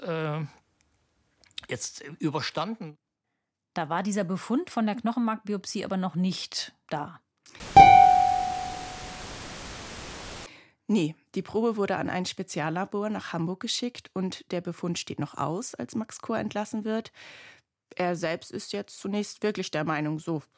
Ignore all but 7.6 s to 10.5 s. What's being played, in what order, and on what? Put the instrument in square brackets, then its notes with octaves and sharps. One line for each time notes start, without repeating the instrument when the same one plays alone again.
[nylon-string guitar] F#5 G5